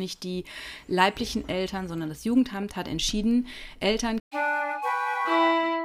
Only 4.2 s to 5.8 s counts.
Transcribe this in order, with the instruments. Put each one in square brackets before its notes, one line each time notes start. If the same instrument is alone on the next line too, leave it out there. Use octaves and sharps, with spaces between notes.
[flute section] D4 [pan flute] G#5
[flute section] B4 G5 C#6
[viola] E4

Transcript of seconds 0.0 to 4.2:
nicht die leiblichen Eltern, sondern das Jugendamt hat entschieden, Eltern,